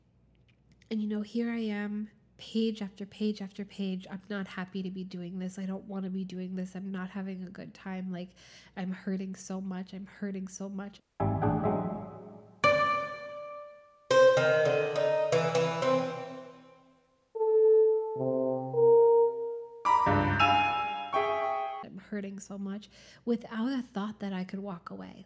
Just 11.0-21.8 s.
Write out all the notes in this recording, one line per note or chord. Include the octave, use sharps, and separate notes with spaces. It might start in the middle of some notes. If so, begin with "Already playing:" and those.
G#1 G3 E5 G#5
A1 D4 G#4 F#5 G5
F#3 G#3 E5
D5
C5
D#3
D3
D#4
E3
E3
C4
A4
C3
A#4
A#5 B5 D6
C#2 G2
F5 G#5 E6 D#7 F7
G#4 E5 G5 C#6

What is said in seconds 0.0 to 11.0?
and you know, here I am page after page after page. I'm not happy to be doing this. I don't want to be doing this. I'm not having a good time. Like, I'm hurting so much. I'm hurting so much.